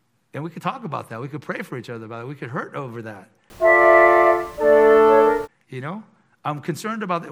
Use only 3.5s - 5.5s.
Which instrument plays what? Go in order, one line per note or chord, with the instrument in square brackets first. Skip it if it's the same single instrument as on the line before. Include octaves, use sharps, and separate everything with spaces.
[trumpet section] F4 A4 D5 [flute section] E5
[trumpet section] A3 D4 A4 [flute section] D5
[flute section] C#5
A#4